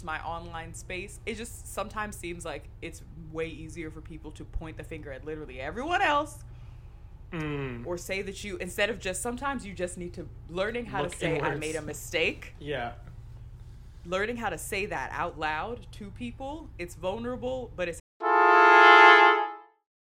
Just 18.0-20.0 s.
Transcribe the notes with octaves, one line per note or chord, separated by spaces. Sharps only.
E4 F4 G#4 A4